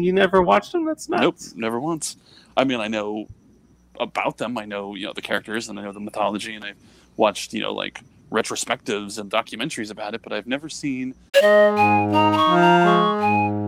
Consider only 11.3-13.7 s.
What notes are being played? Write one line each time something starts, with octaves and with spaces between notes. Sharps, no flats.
C#5
G#3 D#5
G#2 G#5
D#4 A#5
A#5
C#6
F3
A#5
A#5
G#3 C#6
G#2 G#5